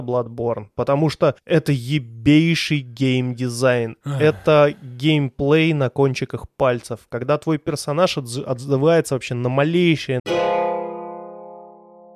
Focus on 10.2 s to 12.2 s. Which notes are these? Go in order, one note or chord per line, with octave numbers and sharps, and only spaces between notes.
F3 G#3 B4 E5